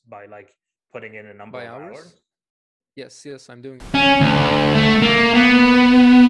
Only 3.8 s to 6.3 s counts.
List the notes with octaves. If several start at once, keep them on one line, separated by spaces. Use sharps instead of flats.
C#4
D2
A3
A#3
B3